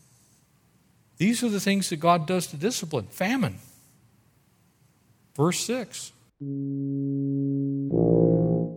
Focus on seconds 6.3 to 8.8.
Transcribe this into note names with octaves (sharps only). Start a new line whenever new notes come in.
C#3
A#1 E3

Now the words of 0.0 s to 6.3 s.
These are the things that God does to discipline famine. Verse 6,